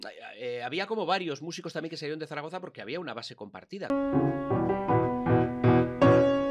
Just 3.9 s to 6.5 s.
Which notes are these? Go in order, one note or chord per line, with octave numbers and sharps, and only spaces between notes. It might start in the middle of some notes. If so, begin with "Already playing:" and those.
Already playing: C#4 C#5
D2 C#3 E3
E2 B2 G3 G4
G3 G4
E2 B2 B3 B4
E2 B2
E2 B2
E2 B2 C#4 C#5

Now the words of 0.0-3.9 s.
Eh, había como varios músicos también que salieron de Zaragoza porque había una base compartida